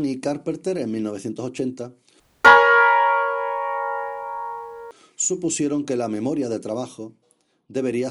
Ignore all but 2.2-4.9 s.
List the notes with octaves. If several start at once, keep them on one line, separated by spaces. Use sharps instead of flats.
A#4 C#5 G#5 B5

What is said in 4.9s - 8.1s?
supusieron que la memoria de trabajo debería